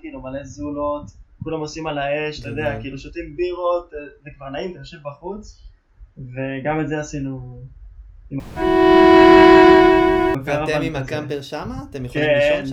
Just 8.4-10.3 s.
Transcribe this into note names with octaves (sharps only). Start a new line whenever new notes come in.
E4 F#4